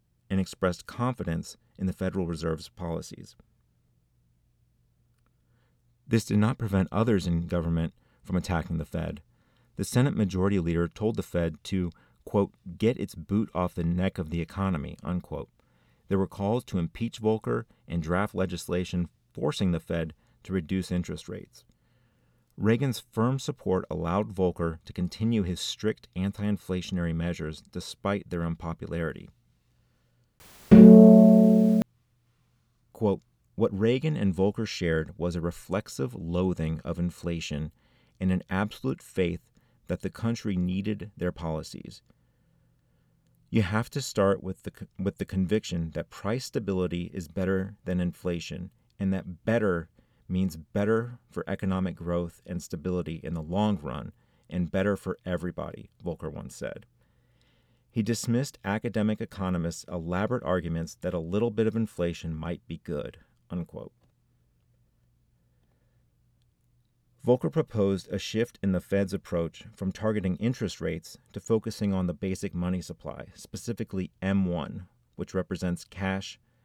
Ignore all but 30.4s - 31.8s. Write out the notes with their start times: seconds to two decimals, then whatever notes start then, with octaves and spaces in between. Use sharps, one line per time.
30.71 F#3 A3